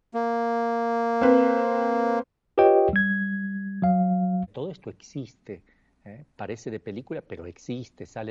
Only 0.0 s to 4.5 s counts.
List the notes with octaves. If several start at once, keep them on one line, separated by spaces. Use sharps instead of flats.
A#3
C4 B4
F4 G4 B4 C#5 D#5 G5
G3 G#6
F#3 F5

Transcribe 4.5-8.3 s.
todo esto existe. ¿eh? Parece de película, pero existe, sale